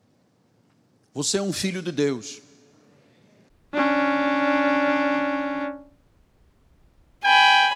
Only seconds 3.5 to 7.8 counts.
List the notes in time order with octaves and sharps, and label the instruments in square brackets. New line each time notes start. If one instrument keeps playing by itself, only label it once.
[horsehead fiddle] C#4 D4
[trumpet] G5 [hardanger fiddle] G#5 B5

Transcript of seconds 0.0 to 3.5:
Você é um filho de Deus.